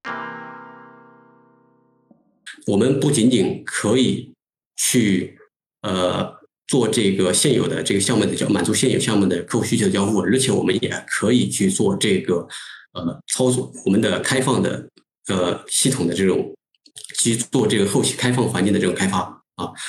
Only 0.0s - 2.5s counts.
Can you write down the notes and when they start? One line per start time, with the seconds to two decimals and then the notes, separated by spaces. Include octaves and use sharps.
0.05 C3 E3 A#3 C4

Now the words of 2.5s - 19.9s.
我们不仅仅可以去呃做这个现有的这个项目的叫满足现有项目的客户需求的交付，而且我们也可以去做这个呃操作我们的开放的呃系统的这种去做这个后期开放环境的这种开发啊。